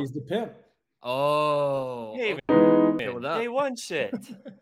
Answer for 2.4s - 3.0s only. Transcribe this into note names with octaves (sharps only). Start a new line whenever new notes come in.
E3 G#3 B3 D#4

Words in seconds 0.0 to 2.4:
He's the pimp. Oh, Cayman.